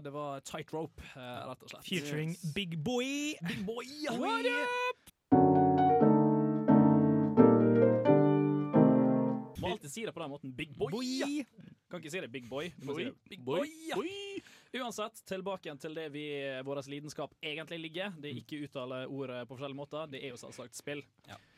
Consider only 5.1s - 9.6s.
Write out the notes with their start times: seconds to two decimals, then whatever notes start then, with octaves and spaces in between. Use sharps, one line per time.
5.32 F#2 D3 F#3 F#5
5.55 F#5
5.78 F#5
5.89 A#4
6.00 D3 A3 D#4 A4
6.68 F#2 D3 A3 D#4
7.37 A#2 G3 A#3 D#4 A4
7.60 A#4
7.75 A#4
7.82 C5
8.05 D3 G3 D4 D5
8.73 C3 D#3 A3 C4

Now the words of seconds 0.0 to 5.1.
Det var Tightrope, uh, rett og slett. Featuring Big Boy. Big Boy! What up?